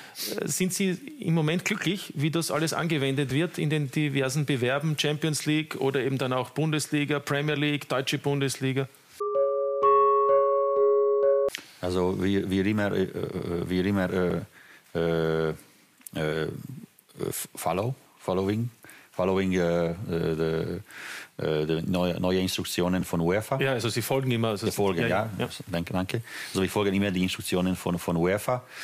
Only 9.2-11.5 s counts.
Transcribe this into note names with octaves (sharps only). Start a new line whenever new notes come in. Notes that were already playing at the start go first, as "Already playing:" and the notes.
Already playing: G#4 D6
C#5
G#4 C#6
C#5
G#4
C#5